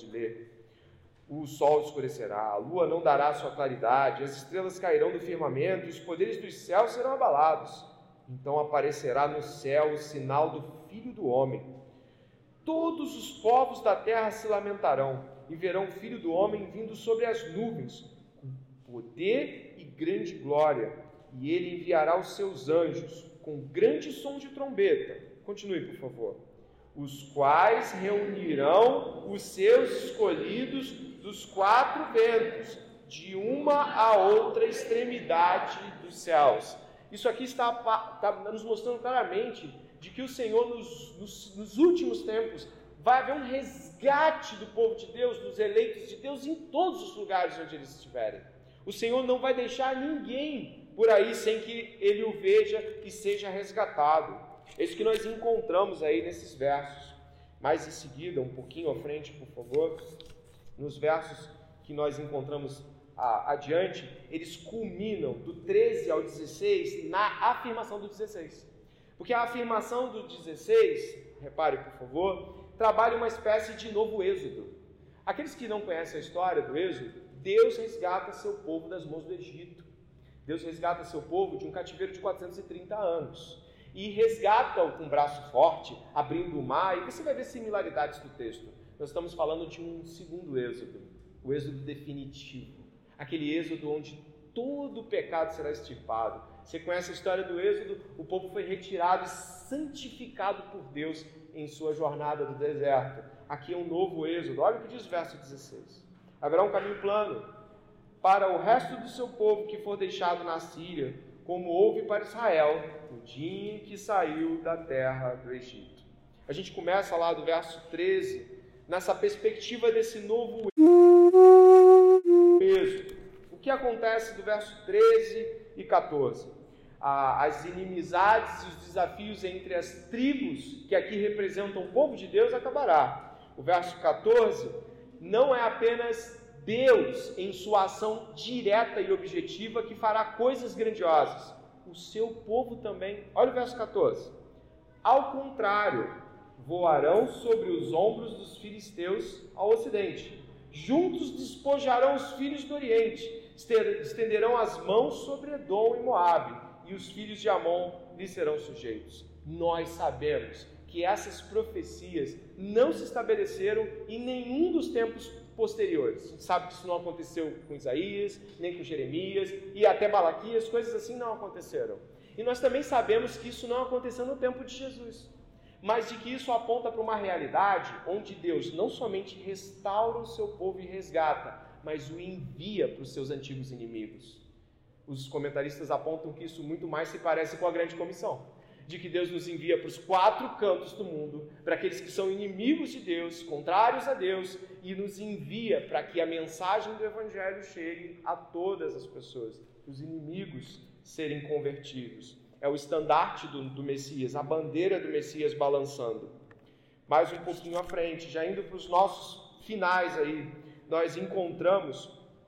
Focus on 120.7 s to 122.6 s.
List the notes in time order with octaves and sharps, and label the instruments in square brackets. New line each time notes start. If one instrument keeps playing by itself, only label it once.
[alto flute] D#4
F4
F#4
F4